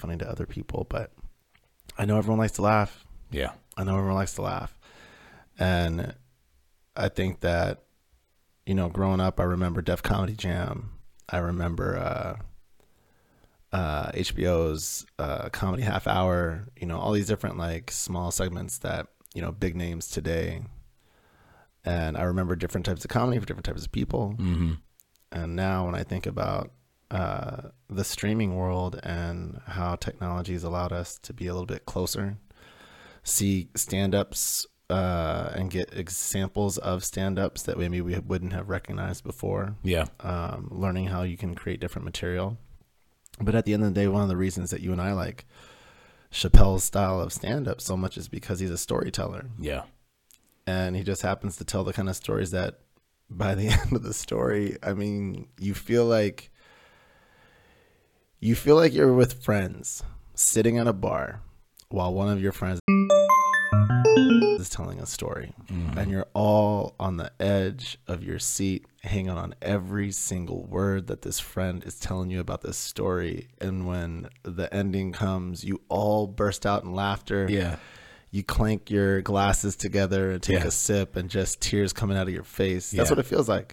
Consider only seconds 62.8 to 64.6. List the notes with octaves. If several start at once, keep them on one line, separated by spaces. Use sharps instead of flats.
G3
D5
C6
A6
G#2
B2
A4
C4
A#3
G#4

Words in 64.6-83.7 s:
is telling a story. Mm-hmm. And you're all on the edge of your seat hanging on every single word that this friend is telling you about this story. And when the ending comes you all burst out in laughter. Yeah, you clank your glasses together and take Yeah. a sip and just tears coming out of your face. That's Yeah. what it feels like.